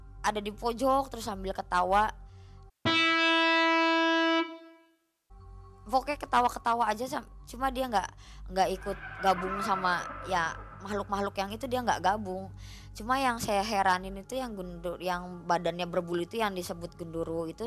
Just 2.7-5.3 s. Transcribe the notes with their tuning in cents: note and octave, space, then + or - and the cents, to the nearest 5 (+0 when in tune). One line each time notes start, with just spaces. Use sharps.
E4 -5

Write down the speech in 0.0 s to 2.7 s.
ada di pojok terus sambil ketawa